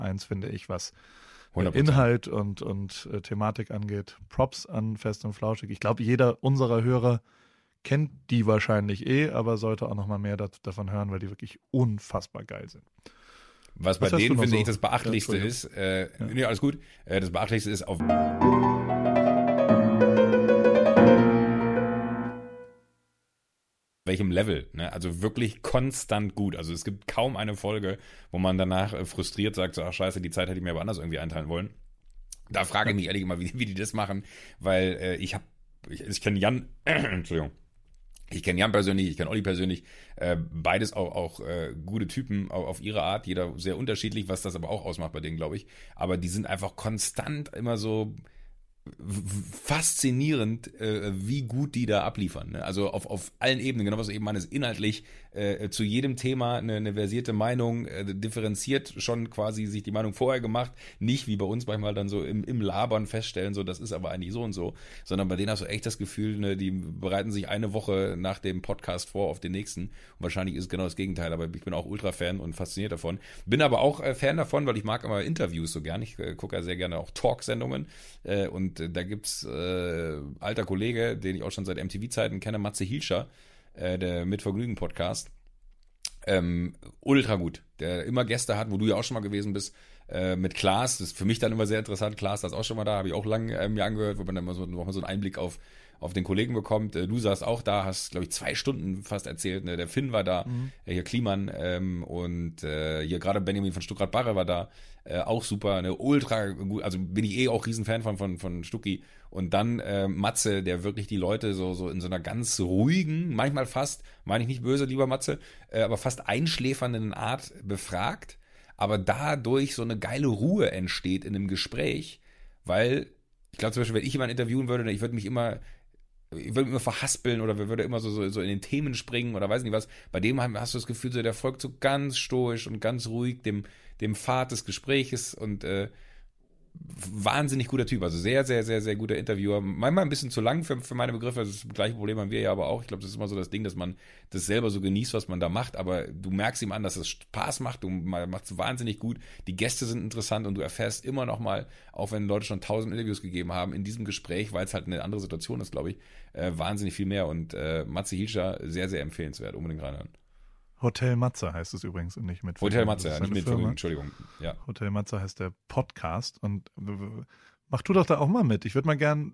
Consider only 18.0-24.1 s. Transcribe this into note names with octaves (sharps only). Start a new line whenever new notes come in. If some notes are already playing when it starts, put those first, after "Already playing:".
Already playing: F1 D#2
D#5 F5
E2 B2 G3 A5 B5
A#5 C6
A5 B5
E5 F#5
D#5 F5
D5 E5
D#5 F5
D#5 F5
D5 E5
C#5 D#5
A#1 A2 F3 C#5 D#5
B4 C#5
A#4 C5
B4
B4 C#5
B4 C#5
C5 D5
C#5 D#5
B1 A#2 F3 A#3 B4 C#5
A#4 C5
A#4
A#4
B4